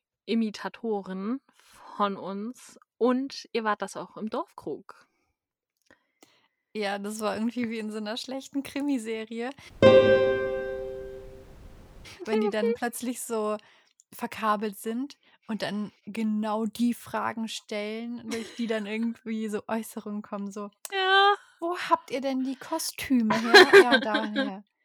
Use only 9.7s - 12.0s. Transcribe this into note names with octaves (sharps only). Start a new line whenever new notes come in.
G4 C5